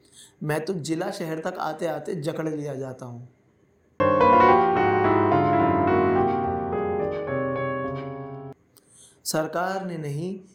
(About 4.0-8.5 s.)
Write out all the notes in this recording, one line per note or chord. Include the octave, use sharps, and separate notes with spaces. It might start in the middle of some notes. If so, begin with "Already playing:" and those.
Already playing: G2 D#3 C5 C#5
A#3 B4
F4
F#4
F3 G4
G#2 F#4
G#2 E4
D3 F4
E4
F#2 F4
A#3 F#4
C3 G4
F2 G4
G3 G#4
D#3 D5
C3 C#5
C3 C#5
C#3